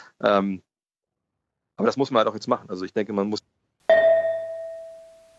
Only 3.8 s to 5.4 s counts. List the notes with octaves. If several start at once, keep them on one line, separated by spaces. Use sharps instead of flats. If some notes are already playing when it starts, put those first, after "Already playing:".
E5